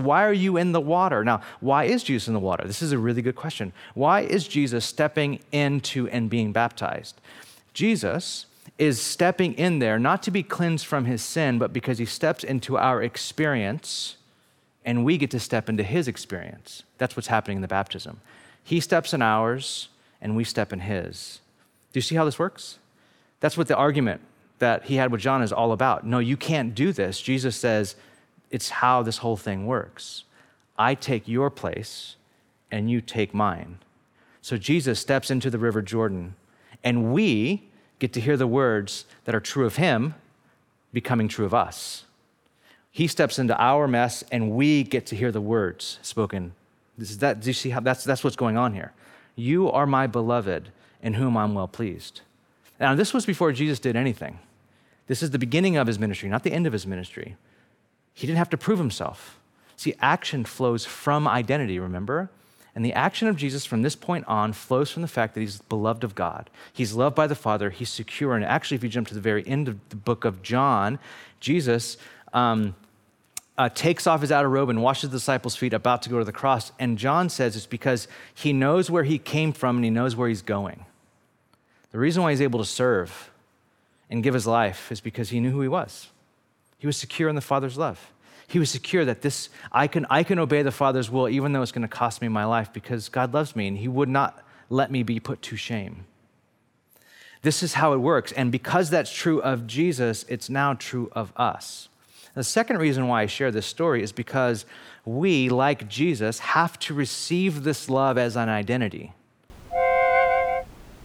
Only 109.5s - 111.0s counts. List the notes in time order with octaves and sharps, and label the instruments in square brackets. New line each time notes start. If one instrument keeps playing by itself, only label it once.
[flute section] C5 F5 F#5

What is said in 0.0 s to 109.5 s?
Why are you in the water? Now, why is Jesus in the water? This is a really good question. Why is Jesus stepping into and being baptized? Jesus is stepping in there not to be cleansed from his sin, but because he steps into our experience and we get to step into his experience. That's what's happening in the baptism. He steps in ours, and we step in his. Do you see how this works? That's what the argument that he had with John is all about. No, you can't do this. Jesus says it's how this whole thing works. I take your place, and you take mine. So Jesus steps into the River Jordan, and we get to hear the words that are true of him becoming true of us. He steps into our mess, and we get to hear the words spoken. This is that, do you see how that's, that's what's going on here? You are my beloved, in whom I'm well pleased. Now, this was before Jesus did anything. This is the beginning of his ministry, not the end of his ministry. He didn't have to prove himself. See, action flows from identity, remember? And the action of Jesus from this point on flows from the fact that he's beloved of God. He's loved by the Father. He's secure. And actually, if you jump to the very end of the book of John, Jesus um, uh, takes off his outer robe and washes the disciples' feet about to go to the cross. And John says it's because he knows where he came from and he knows where he's going. The reason why he's able to serve and give his life is because he knew who he was. He was secure in the Father's love. He was secure that this I can I can obey the Father's will even though it's going to cost me my life because God loves me and he would not let me be put to shame. This is how it works and because that's true of Jesus, it's now true of us. The second reason why I share this story is because we, like Jesus, have to receive this love as an identity.